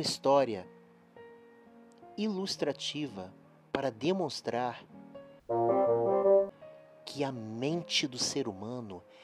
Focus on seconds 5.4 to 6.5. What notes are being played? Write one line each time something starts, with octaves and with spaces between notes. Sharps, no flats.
A#2
G3 C4
A#2
G3 C4
G3